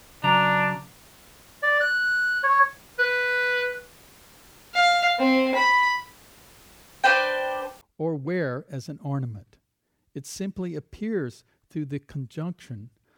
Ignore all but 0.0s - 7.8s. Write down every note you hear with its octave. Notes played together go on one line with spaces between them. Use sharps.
C#3 F#3 D4 A#5
D5
F#6
C#5
B4
F5
C4
B5
D4 B4 C5 G5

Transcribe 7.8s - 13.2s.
or wear as an ornament. It simply appears through the conjunction